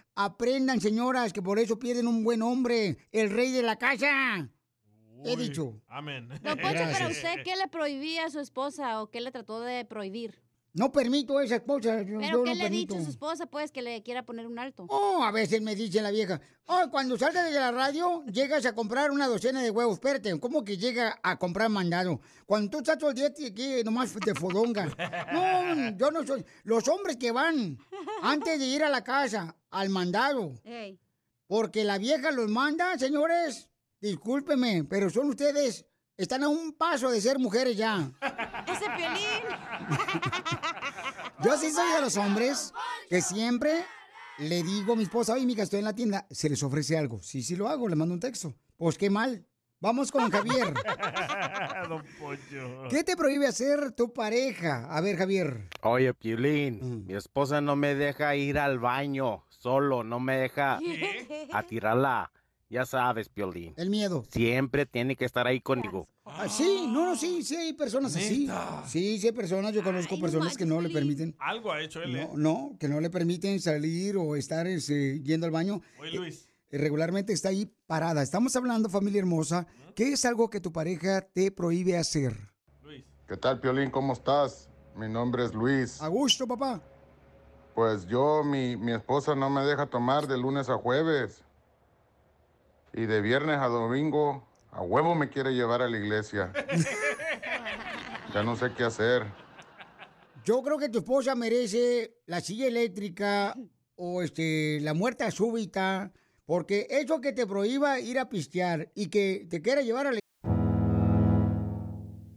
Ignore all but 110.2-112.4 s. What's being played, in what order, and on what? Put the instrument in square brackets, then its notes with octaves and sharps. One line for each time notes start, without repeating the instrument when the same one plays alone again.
[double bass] E2 G#2